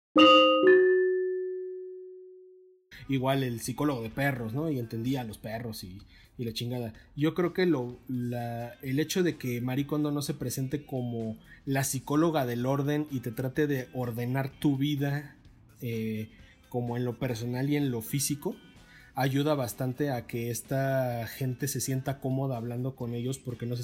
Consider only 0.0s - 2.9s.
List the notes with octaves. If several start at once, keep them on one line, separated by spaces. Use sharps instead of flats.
D#4 C5 D#6 F7 F#7
F#4 A6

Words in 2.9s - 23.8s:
Igual el psicólogo de perros, ¿no? Y entendía a los perros y, la chingada. Yo creo que lo, el hecho de que Maricondo no se presente como la psicóloga del orden y te trate de ordenar tu vida eh, como en lo personal y en lo físico, ayuda bastante a que esta gente se sienta cómoda hablando con ellos porque no se